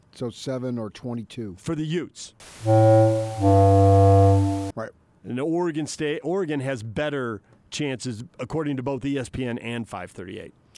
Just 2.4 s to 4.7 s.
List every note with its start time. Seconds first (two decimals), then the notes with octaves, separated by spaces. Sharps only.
2.63 A2
3.35 G2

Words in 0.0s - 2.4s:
So seven or twenty-two, For the Utes.